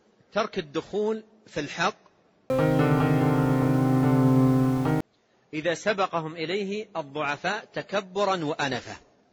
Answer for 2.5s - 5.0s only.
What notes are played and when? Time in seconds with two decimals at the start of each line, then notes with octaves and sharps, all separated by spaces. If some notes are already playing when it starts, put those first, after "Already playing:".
Already playing: C3 C4
2.58 D#3
2.79 D3
3.00 D#3
3.21 D3
3.62 D#3
4.03 D3
4.85 D#3